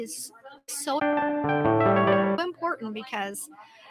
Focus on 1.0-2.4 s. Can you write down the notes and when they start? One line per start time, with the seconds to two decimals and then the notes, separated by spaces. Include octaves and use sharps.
1.01 D4 G5
1.17 D4 A5
1.44 D3 G5
1.65 A2
1.80 E5
1.86 G3
1.96 C#5
2.07 G3 D5
2.12 C#5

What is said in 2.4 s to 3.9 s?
important because